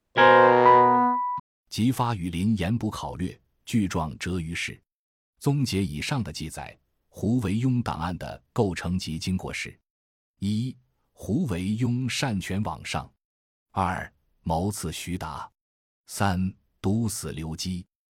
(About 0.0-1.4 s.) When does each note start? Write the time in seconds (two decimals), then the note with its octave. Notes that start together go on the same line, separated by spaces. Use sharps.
0.18 B2 A#4 C5 G#5
0.66 B3 B5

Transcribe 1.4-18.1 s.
即发于林言不考略，具状折于世。宗解以上的记载。胡惟庸档案的构成及经过是：一、胡惟庸擅权往上；二、谋刺徐达；三、毒死刘基；